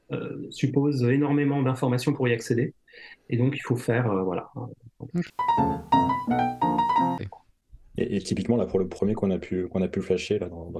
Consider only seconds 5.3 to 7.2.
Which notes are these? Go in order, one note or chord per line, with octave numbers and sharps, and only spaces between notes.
B5
A#5
E1 D2 C#3 F3 A5
G1 F2 C3 A#5
B5
B1 B2 F#5
G5
D#2 D3 F3 A#5
A#5
B5
C3 F3 A#5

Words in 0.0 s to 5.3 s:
suppose énormément d'informations pour y accéder. Et donc, il faut faire, voilà.